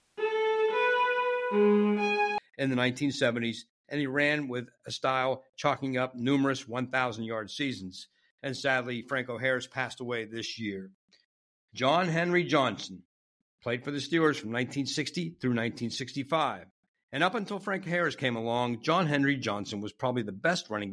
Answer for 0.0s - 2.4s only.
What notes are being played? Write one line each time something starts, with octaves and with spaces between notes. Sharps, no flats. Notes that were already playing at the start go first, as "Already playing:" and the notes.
A4
B4
G#3
G#5